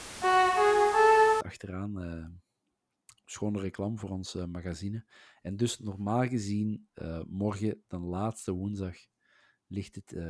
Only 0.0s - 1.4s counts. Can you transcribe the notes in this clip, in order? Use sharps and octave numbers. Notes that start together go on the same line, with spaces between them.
F#4
G#4
A4